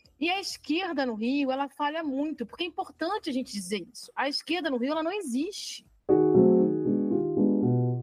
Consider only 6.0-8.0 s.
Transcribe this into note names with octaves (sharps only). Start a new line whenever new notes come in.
D#3 F#4 G#4
F#3 A3 C4
D#3
G#3 B3 D4
D#3 F4 G4
G#3 B3 D4
B2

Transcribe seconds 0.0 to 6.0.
E a esquerda no Rio, ela falha muito, porque é importante a gente dizer isso. A esquerda no Rio, ela não existe.